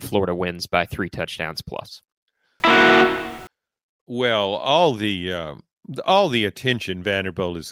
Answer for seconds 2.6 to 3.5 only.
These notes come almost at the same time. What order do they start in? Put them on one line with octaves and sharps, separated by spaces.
E4 A#3 F#4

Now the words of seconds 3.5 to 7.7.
Well, all the um, all the attention Vanderbilt has